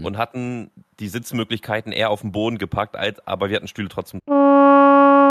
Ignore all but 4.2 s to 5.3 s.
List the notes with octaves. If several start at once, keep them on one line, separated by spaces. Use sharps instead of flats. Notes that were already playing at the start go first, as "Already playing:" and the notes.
C#4